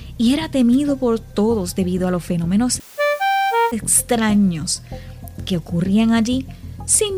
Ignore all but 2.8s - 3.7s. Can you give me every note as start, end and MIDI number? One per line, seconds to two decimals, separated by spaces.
2.99 3.12 74
3.21 3.49 79
3.52 3.65 70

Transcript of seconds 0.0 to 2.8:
y era temido por todos debido a los fenómenos